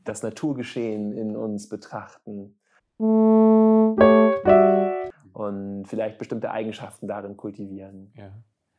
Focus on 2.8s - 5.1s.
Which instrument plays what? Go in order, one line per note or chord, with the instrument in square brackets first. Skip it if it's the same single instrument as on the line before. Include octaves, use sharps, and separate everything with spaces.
[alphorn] A3
[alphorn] A3 [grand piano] G4 C#5
[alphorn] G3 [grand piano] F#4 D5 E5